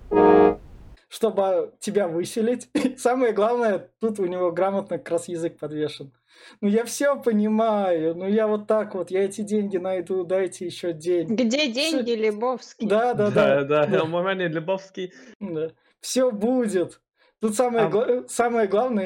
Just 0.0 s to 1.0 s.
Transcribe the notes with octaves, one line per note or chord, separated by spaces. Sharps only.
G#2 F#3 A#3 D#4 G#4